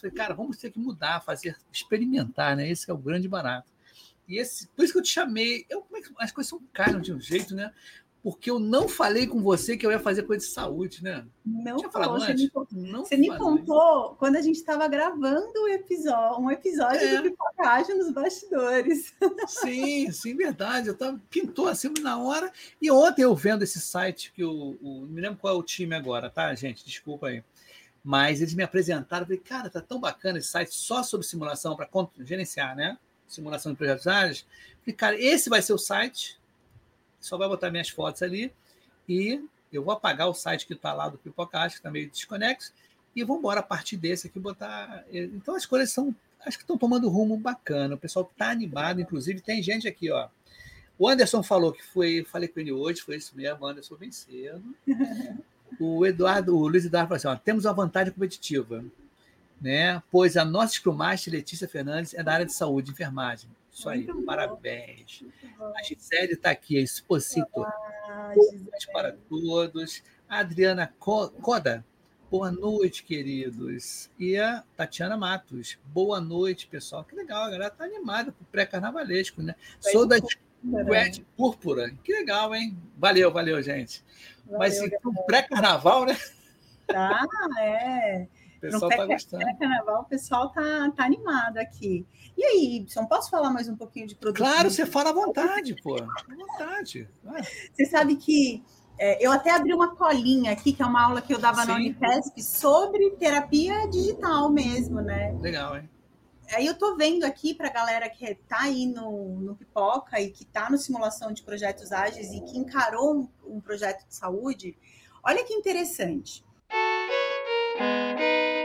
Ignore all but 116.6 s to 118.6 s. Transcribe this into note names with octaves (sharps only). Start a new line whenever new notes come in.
F#4 A4
B4 C#5
A#4
G#3 B3
D#4 B4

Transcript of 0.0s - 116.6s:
falei, cara, vamos ter que mudar, fazer, experimentar, né? Esse é o grande barato. E esse, por isso que eu te chamei. Eu, como é que as coisas são caras de um jeito, né? Porque eu não falei com você que eu ia fazer coisa de saúde, né? Não Tinha falado você, me, não você me contou quando a gente estava gravando um episódio, um episódio é. do Pipocagem nos bastidores. Sim, sim, verdade. Eu tava, pintou assim na hora. E ontem eu vendo esse site que o, o. Não me lembro qual é o time agora, tá, gente? Desculpa aí. Mas eles me apresentaram, falei, cara, tá tão bacana esse site só sobre simulação para gerenciar, né? Simulação de projetos ágeis. Falei, cara, esse vai ser o site, só vai botar minhas fotos ali e eu vou apagar o site que está lá do Pipocast, que está meio desconexo, e vamos embora a partir desse aqui botar. Então as coisas são, acho que estão tomando rumo bacana. O pessoal está animado, inclusive tem gente aqui, ó. O Anderson falou que foi, falei com ele hoje, foi isso mesmo, Anderson vencendo. O Eduardo, o Luiz Eduardo falou assim: ó, temos uma vantagem competitiva né? Pois a nossa Scrum Master, Letícia Fernandes, é da área de saúde, enfermagem. Isso aí, Muito parabéns. A Gisele está aqui, a Exposito. Ah, para todos. A Adriana Coda, boa noite, queridos. E a Tatiana Matos, boa noite, pessoal. Que legal, a galera está animada para o pré-carnavalesco, né? Sou da Squad Púrpura. Que legal, hein? Valeu, valeu, gente. Valeu, Mas o pré-carnaval, né? Tá, é pessoal está gostando. Carnaval, o pessoal tá, tá animado aqui. E aí, Ibson, posso falar mais um pouquinho de produto? Claro, você fala à vontade, pô. À vontade. Você sabe que é, eu até abri uma colinha aqui, que é uma aula que eu dava Sim. na Unifesp, sobre terapia digital mesmo, né? Legal, hein? Aí eu tô vendo aqui para a galera que está aí no, no Pipoca e que está no simulação de projetos ágeis e que encarou um, um projeto de saúde, olha que interessante.